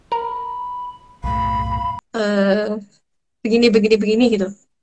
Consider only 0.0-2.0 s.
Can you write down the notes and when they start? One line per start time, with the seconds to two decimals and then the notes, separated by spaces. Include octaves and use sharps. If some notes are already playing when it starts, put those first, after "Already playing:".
0.12 A#4 B5
1.24 B1 F#2 A2 F5 B5